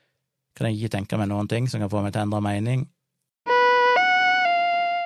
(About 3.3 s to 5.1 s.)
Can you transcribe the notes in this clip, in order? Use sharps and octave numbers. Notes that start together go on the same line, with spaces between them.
B4
F#5
F5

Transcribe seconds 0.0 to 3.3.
kan jeg ikke tenke meg noen ting som kan få meg til å endre mening,